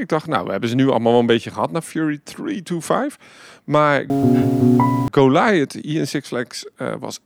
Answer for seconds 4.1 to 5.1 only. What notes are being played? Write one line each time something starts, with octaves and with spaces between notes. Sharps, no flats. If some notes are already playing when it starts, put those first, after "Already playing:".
Already playing: C#3
B2
B2
B2
B2 B5